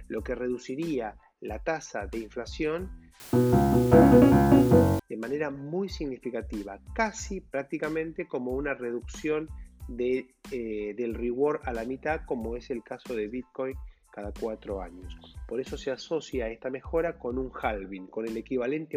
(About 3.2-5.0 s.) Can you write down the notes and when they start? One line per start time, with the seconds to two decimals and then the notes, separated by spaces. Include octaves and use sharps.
3.33 B2
3.52 C#2
3.72 B2
3.91 C#2 B3 E4
4.02 C#4
4.11 B2 B3
4.22 C#4
4.32 C#2
4.52 B2 C#4
4.71 F#1 B3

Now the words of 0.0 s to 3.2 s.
lo que reduciría la tasa de inflación